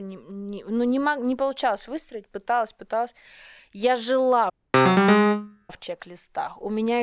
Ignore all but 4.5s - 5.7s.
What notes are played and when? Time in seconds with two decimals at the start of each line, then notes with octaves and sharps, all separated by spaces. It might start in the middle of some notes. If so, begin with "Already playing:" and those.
4.74 C3
4.85 F#3
4.97 G3
5.08 G#3